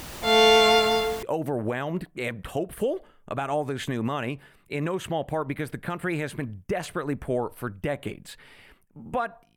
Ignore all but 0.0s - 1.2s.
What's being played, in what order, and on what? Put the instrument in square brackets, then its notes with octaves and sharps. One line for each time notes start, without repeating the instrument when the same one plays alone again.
[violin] A3 F5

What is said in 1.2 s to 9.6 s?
overwhelmed and hopeful about all this new money, in no small part because the country has been desperately poor for decades. But